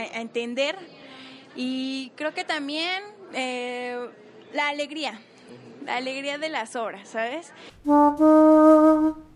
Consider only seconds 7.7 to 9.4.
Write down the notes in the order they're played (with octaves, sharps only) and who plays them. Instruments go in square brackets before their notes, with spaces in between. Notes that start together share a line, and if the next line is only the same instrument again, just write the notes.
[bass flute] D4
D#4